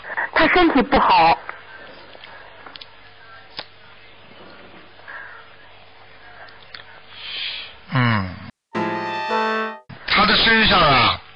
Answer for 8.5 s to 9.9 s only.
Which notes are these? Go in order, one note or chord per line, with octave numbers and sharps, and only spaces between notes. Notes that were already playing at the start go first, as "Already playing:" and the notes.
A2 F3 G#3 G4 D#5 A5
A3 B4